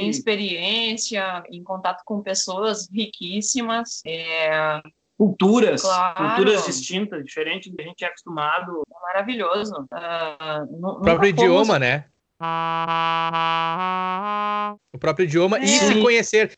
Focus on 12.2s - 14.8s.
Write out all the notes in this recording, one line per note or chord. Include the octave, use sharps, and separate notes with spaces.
E3
E3
E3
F#3
G#3